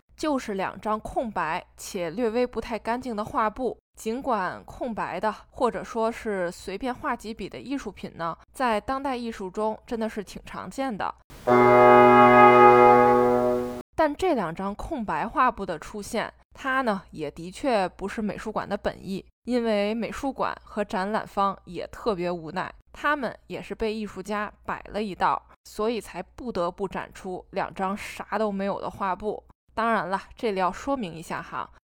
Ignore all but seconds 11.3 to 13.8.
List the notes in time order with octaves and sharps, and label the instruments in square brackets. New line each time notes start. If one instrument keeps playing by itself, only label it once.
[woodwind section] B2 [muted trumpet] G#4